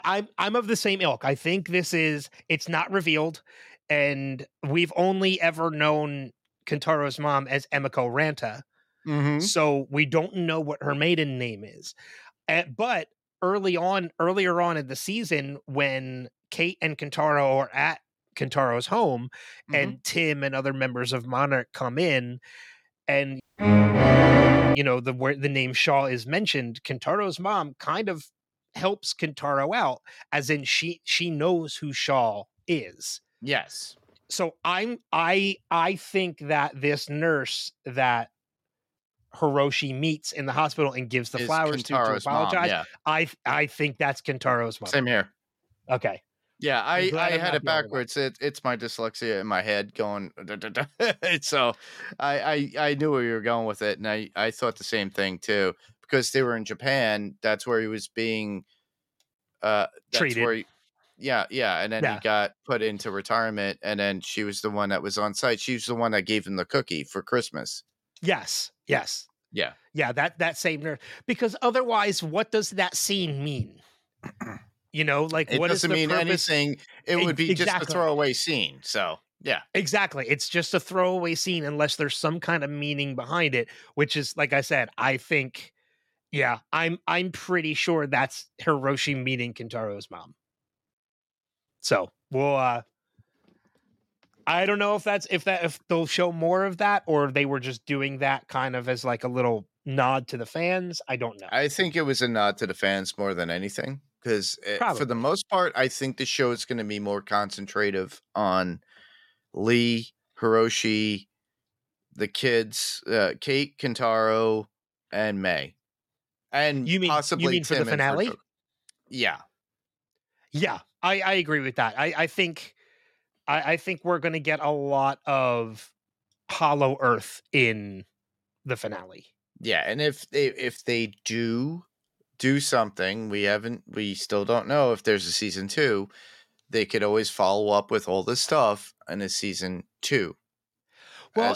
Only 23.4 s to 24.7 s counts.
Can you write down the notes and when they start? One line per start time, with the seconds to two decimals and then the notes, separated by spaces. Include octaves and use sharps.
23.59 G#2 D3 G#3
23.95 D#2 C3 E3 B3 C#4 D5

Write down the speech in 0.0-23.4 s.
I'm, I'm of the same ilk. I think this is. It's not revealed, and we've only ever known Kentaro's mom as Emiko Randa, Mm-hmm. so we don't know what her maiden name is. Uh, but early on, earlier on in the season, when Cate and Kentaro are at Kentaro's home, Mm-hmm. and Tim and other members of Monarch come in, and